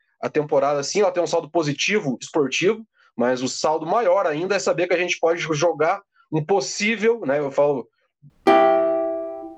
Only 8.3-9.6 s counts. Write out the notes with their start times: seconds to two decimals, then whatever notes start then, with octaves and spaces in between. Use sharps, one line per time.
8.47 E4 G4